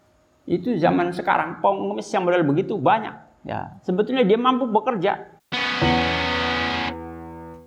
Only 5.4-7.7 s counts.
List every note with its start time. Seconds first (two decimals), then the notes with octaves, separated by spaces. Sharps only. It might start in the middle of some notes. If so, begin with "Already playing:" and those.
5.53 B3 C#4
5.82 E2 F#5 F#7